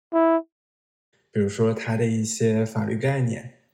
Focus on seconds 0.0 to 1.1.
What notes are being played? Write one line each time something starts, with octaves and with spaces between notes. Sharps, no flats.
E4